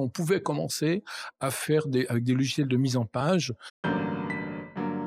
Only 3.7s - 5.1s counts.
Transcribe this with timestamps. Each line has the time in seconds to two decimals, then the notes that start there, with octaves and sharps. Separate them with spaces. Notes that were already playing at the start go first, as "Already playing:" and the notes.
3.84 A1 G2 D3 F#3 A#3 G6
4.30 B6
4.76 G2 D3 F#3 A#3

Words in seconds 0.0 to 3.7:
On pouvait commencer à faire des, avec des logiciels de mise en page,